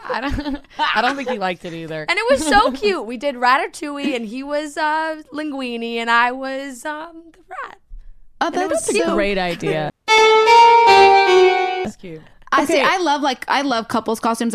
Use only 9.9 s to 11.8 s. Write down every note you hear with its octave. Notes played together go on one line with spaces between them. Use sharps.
A4
A#4
G4
F#4